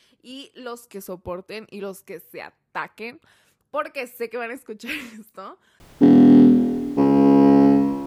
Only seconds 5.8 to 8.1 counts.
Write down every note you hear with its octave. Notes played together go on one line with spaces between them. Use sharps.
E1
C#2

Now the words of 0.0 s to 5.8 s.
Y los que soporten y los que se ataquen, porque sé que van a escuchar esto,